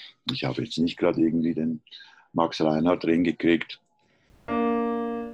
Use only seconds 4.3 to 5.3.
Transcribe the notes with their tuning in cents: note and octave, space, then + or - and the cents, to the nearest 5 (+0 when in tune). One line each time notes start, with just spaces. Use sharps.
A#3 +0 D4 -25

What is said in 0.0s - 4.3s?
ich habe jetzt nicht gerade irgendwie den Max Reinhardt drin gekriegt.